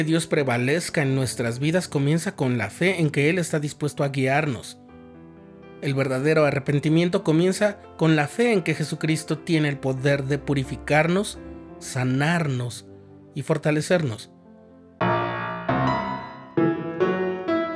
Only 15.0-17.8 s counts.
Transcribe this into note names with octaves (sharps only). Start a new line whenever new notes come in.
A#1
C2
B5
E3
F#3
E4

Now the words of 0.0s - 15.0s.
Dios prevalezca en nuestras vidas comienza con la fe en que Él está dispuesto a guiarnos. El verdadero arrepentimiento comienza con la fe en que Jesucristo tiene el poder de purificarnos, sanarnos y fortalecernos.